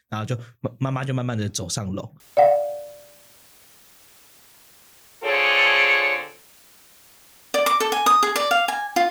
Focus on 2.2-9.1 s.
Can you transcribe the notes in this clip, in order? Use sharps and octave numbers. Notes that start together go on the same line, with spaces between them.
D5 F5 F#5
D3 C4 F4 G#4 A4 C#5
D5
D6
A4
G#5
D#6
G#4
D5
F5
G#5
F4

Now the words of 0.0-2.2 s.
然后就妈妈妈就慢慢的走上楼，